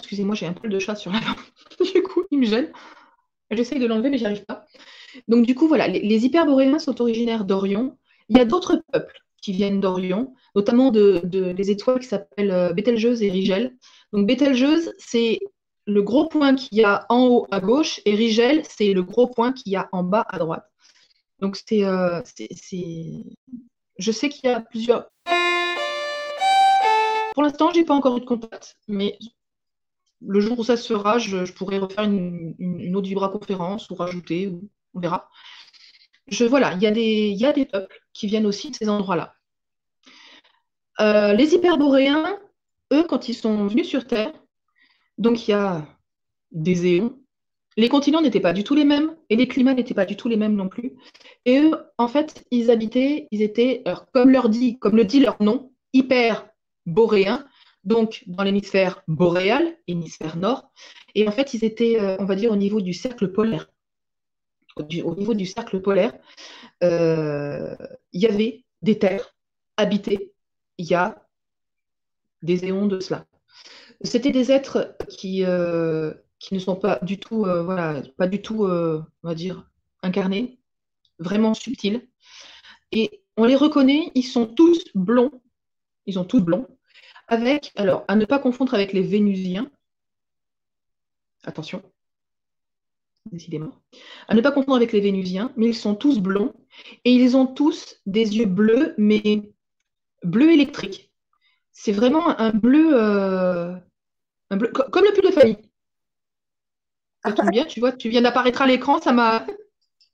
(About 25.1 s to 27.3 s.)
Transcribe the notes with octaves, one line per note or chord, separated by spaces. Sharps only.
F4
D5
G5
A4